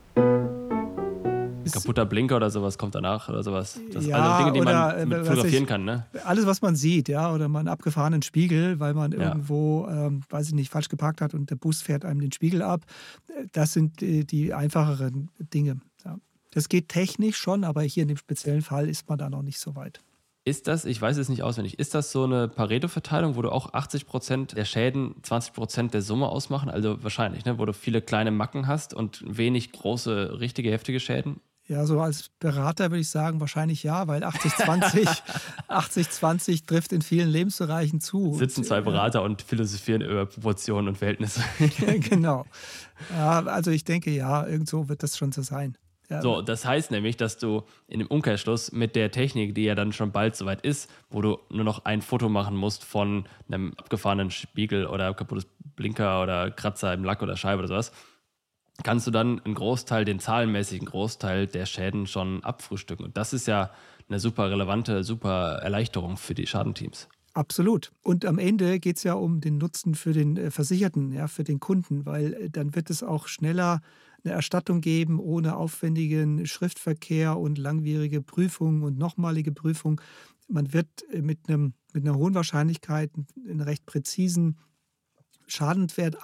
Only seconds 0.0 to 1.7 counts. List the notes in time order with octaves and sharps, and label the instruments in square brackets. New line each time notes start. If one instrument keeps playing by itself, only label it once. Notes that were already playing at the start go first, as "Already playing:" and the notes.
[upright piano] B2 B3 B4
B3
F#2 A3 A4
F#3 G4
B2 F#4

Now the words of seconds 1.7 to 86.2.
ist, kaputter Blinker oder sowas kommt danach oder sowas. Das ja, also Dinge, die oder, man mit fotografieren ich, kann, ne? Alles, was man sieht, ja, oder einen abgefahrenen Spiegel, weil man ja. irgendwo, ähm, weiß ich nicht, falsch geparkt hat und der Bus fährt einem den Spiegel ab. Das sind die, die einfacheren Dinge. Das geht technisch schon, aber hier in dem speziellen Fall ist man da noch nicht so weit. Ist das, ich weiß es nicht auswendig, ist das so eine Pareto-Verteilung, wo du auch 80 Prozent der Schäden 20 Prozent der Summe ausmachen? Also wahrscheinlich, ne? wo du viele kleine Macken hast und wenig große, richtige, heftige Schäden? Ja, so als Berater würde ich sagen, wahrscheinlich ja, weil 80-20 80-20 trifft in vielen Lebensbereichen zu. Sitzen zwei Berater ja. und philosophieren über Proportionen und Verhältnisse. genau. Ja, also ich denke, ja, irgendwo wird das schon so sein. Ja. So, das heißt nämlich, dass du in dem Umkehrschluss mit der Technik, die ja dann schon bald soweit ist, wo du nur noch ein Foto machen musst von einem abgefahrenen Spiegel oder kaputtes Blinker oder Kratzer im Lack oder Scheibe oder sowas, kannst du dann einen Großteil, den zahlenmäßigen Großteil der Schäden schon abfrühstücken. Und das ist ja eine super relevante, super Erleichterung für die Schadenteams. Absolut. Und am Ende geht es ja um den Nutzen für den äh, Versicherten, ja, für den Kunden, weil äh, dann wird es auch schneller eine Erstattung geben ohne aufwendigen Schriftverkehr und langwierige Prüfungen und nochmalige Prüfungen. Man wird äh, mit, einem, mit einer hohen Wahrscheinlichkeit einen recht präzisen Schadenswert